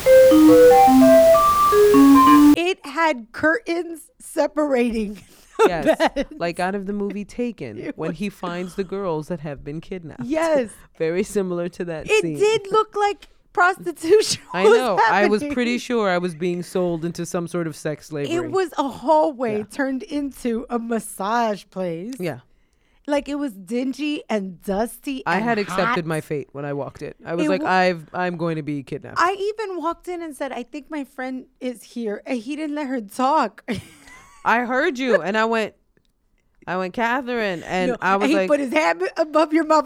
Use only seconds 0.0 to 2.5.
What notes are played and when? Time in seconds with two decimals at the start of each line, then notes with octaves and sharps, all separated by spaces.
0.06 C5
0.31 D#4
0.49 B4
0.71 G5
0.87 C4
1.01 E5
1.34 D6
1.55 D6
1.72 G#4
1.94 C#4
2.15 C6
2.27 D4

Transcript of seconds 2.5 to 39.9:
It had curtains separating Yes, beds. like out of the movie Taken, when he finds the girls that have been kidnapped. Yes. very similar to that It scene. did look like prostitution. I was know. I was pretty sure I was being sold into some sort of sex slavery. It was a hallway Yeah. turned into a massage place. Yeah. Like it was dingy and dusty. I and had accepted hot. my fate when I walked in. I was It like, wa- I've I'm going to be kidnapped. I even walked in and said, I think my friend is here. And he didn't let her talk. I heard you and I went, I went, Katherine, and No, I was he like, put his hand above your mouth